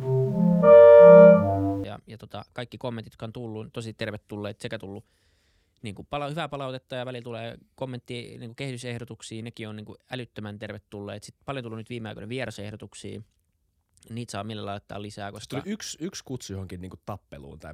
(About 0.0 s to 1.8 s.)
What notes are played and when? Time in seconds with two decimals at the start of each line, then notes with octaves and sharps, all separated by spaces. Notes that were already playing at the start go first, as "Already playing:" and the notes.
Already playing: C3
0.25 F3 G#3
0.61 G2 A#4 D5
0.98 F3 G#3
1.34 G2